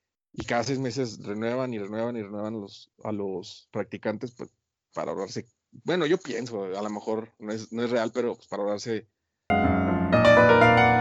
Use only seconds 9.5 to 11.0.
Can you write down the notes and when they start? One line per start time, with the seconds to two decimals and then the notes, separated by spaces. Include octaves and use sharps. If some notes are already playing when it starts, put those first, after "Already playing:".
Already playing: F#2 G#3 B3 F5 F#5
9.64 F#2
9.88 F3
10.13 A#2 D#5
10.25 D5
10.36 A#2 B4
10.49 A#4
10.61 A#2 F5
10.77 F#5